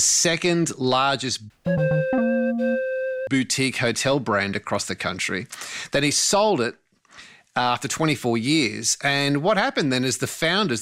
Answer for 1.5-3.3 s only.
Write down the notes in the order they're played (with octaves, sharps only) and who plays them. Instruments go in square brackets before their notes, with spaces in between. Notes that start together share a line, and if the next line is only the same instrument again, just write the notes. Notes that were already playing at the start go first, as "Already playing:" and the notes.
[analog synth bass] F3 [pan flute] C#5
[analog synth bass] D#3 [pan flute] C5
[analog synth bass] D#3
C4
A#3
[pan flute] C5